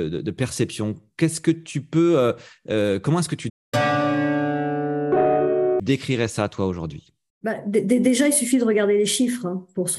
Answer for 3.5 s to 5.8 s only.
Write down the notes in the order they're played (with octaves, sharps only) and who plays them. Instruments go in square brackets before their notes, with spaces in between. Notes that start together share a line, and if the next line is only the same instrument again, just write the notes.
[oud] D3 C#4 D4
[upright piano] F#4 D#5